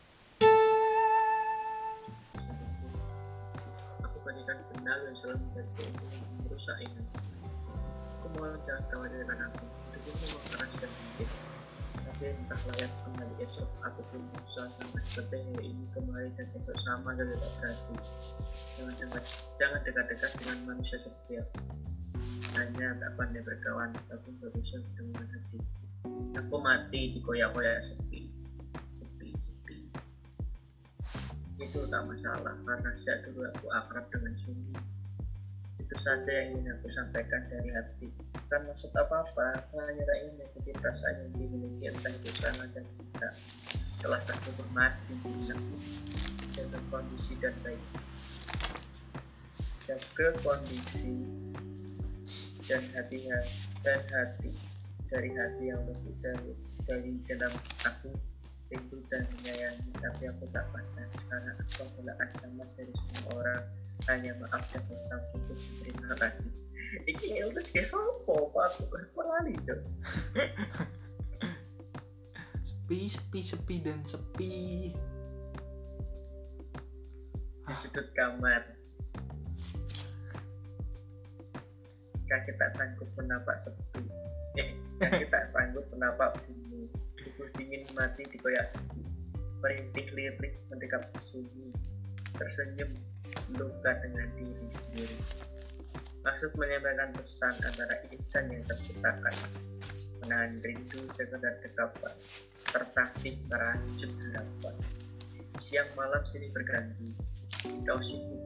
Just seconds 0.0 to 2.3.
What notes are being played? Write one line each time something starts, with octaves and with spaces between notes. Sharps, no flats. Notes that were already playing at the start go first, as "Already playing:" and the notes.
A4 A5